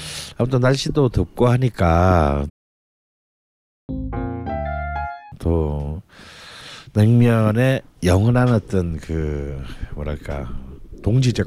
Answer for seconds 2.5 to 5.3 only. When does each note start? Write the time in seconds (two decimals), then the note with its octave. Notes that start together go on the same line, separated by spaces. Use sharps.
3.89 G#1 C#2 C4
4.13 F2 A#2 C4
4.46 D2 E5 G5
4.65 F5 A6 C7
4.96 G#5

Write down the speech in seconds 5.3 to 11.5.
또 냉면에 영원한 어떤 그 뭐랄까 동지적